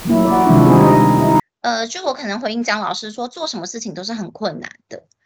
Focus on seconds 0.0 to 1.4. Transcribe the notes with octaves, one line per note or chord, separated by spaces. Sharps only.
F#3 A#3 E4
F#4 D5
C3 D#3 F3 G#3 D4 E4
D#3 G3 C4 D#4 G#4
D#5
D#4 E4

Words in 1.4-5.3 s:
呃，就我可能回应蒋老师说，做什么事情都是很困难的，